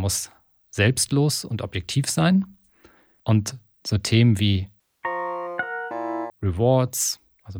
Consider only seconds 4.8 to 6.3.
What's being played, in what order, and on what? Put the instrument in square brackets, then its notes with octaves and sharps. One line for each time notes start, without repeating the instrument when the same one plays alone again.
[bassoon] F3 [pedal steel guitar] A#5 C#6
[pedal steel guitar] A#4 F#5
[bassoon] A#2 [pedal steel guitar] E4